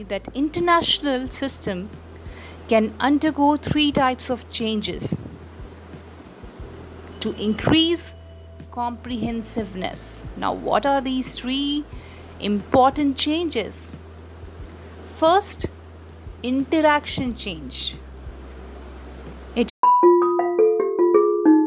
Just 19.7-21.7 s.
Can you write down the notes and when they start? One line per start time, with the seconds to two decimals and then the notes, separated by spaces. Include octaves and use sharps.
19.83 B5
20.03 F4
20.22 D#6
20.39 F5
20.59 A4
20.80 G4
20.99 F4
21.14 G#4
21.46 D#4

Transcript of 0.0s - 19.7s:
that international system can undergo three types of changes to increase comprehensiveness. Now, what are these three important changes? First, interaction change. It